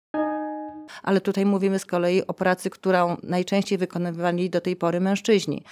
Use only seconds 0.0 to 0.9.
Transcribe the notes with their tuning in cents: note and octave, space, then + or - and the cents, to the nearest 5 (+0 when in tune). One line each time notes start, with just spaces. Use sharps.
D#4 -20 G#5 +10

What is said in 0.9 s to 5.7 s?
ale tutaj mówimy z kolei o pracy, którą najczęściej wykonywali do tej pory mężczyźni.